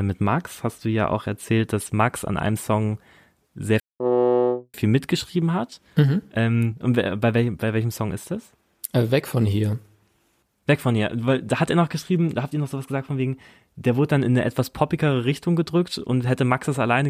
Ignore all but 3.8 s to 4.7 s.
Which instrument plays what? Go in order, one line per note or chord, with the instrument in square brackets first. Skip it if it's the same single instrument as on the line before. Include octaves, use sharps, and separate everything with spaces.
[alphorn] B2